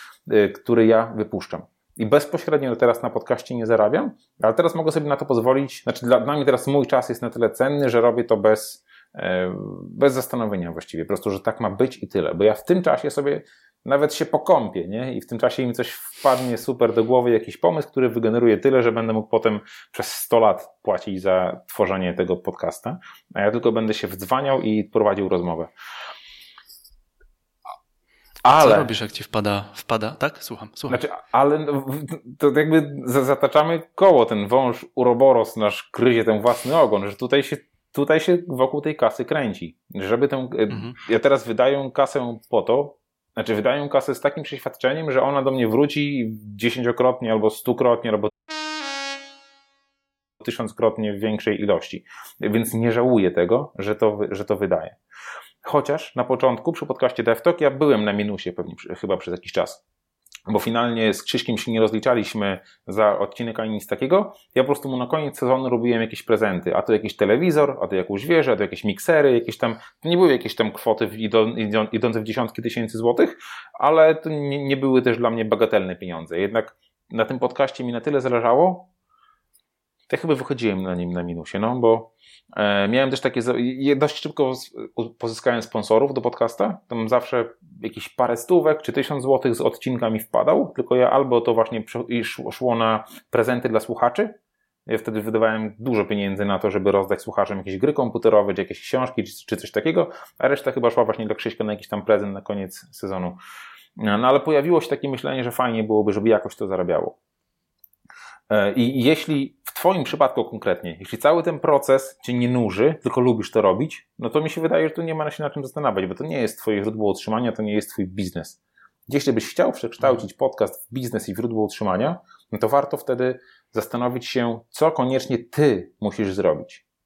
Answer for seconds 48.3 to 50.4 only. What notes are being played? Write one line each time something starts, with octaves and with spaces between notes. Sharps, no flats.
D#4
C#4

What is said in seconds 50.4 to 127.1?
tysiąckrotnie w większej ilości. Więc nie żałuję tego, że to, że to wydaję. Chociaż na początku przy podcaście DevTalk ja byłem na minusie pewnie chyba przez jakiś czas bo finalnie z Krzyśkiem się nie rozliczaliśmy za odcinek ani nic takiego. Ja po prostu mu na koniec sezonu robiłem jakieś prezenty, a to jakiś telewizor, a to jakąś wieżę, a to jakieś miksery, jakieś tam, to nie były jakieś tam kwoty idące w dziesiątki tysięcy złotych, ale to nie, nie były też dla mnie bagatelne pieniądze. Jednak na tym podcaście mi na tyle zależało, to ja chyba wychodziłem na nim na minusie, no bo miałem też takie, dość szybko pozyskałem sponsorów do podcasta, tam zawsze jakieś parę stówek czy tysiąc złotych z odcinka mi wpadał, tylko ja albo to właśnie szło na prezenty dla słuchaczy, ja wtedy wydawałem dużo pieniędzy na to, żeby rozdać słuchaczom jakieś gry komputerowe, czy jakieś książki, czy coś takiego, a reszta chyba szła właśnie dla Krzyśka na jakiś tam prezent na koniec sezonu. No ale pojawiło się takie myślenie, że fajnie byłoby, żeby jakoś to zarabiało. E, I jeśli w Twoim przypadku konkretnie, jeśli cały ten proces Cię nie nuży, tylko lubisz to robić, no to mi się wydaje, że tu nie ma się na czym zastanawiać, bo to nie jest Twoje źródło utrzymania, to nie jest Twój biznes. Jeśli byś chciał przekształcić podcast w biznes i w źródło utrzymania, no to warto wtedy zastanowić się, co koniecznie Ty musisz zrobić.